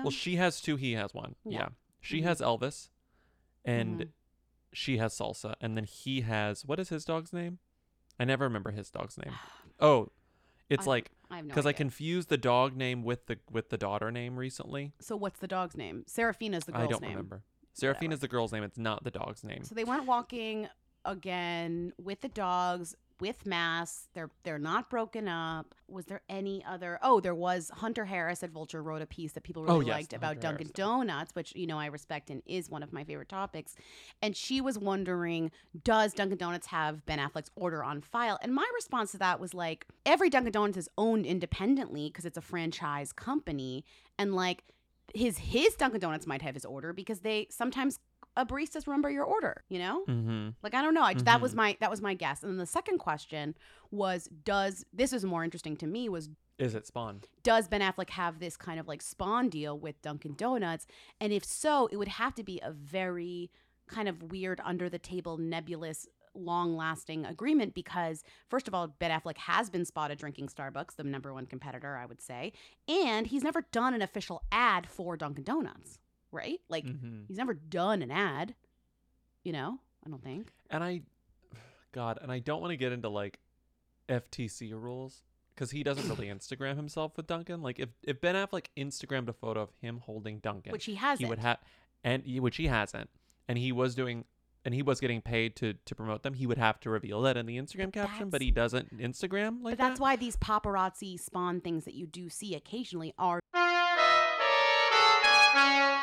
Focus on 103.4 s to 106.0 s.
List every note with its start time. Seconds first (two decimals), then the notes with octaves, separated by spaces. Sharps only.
103.55 F4
103.96 D#4 B4 D#5 E5
104.39 A4 A#4 C#5 D5
104.91 F#4 G#4 A4
105.23 B3 D5 G#5
105.54 C#4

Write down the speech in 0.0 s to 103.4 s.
Well, she has two. He has one. Yeah. Yeah. She Mhm. has Elvis, and Mhm. she has Salsa, and then he has what is his dog's name? I never remember his dog's name. Oh, it's I- like I have no because I idea. confused the dog name with the with the daughter name recently. so what's the dog's name? Seraphina's the girl's name. I don't name. remember. Seraphine is the girl's name. It's not the dog's name. So they went walking again with the dogs with masks. They're they're not broken up. Was there any other? Oh, there was Hunter Harris at Vulture wrote a piece that people oh, really Oh, yes, liked about Hunter Dunkin' Harris Donuts, which you know I respect and is one of my favorite topics. And she was wondering, does Dunkin' Donuts have Ben Affleck's order on file? And my response to that was like, every Dunkin' Donuts is owned independently because it's a franchise company, and like his his Dunkin' Donuts might have his order because they sometimes a baristas remember your order, you know? Mm-hmm. Like I don't know. I, That was Mhm. my that was my guess. And then the second question was, does this is more interesting to me was Is it Spon? does Ben Affleck have this kind of like spon deal with Dunkin' Donuts? And if so, it would have to be a very kind of weird, under the table, nebulous, long lasting agreement because, first of all, Ben Affleck has been spotted drinking Starbucks, the number one competitor, I would say. And he's never done an official ad for Dunkin' Donuts, right? Like, Mhm. he's never done an ad, you know? I don't think. And I, God, and I don't want to get into like FTC rules because he doesn't really Instagram himself with Dunkin'. Like if if Ben Affleck Instagrammed a photo of him holding Dunkin', Which he he hasn't. He would have, and which he hasn't, and he was doing. And he was getting paid to, to promote them. He would have to reveal that in the Instagram caption, but he doesn't Instagram like that. but that's that. why these paparazzi spon things that you do see occasionally are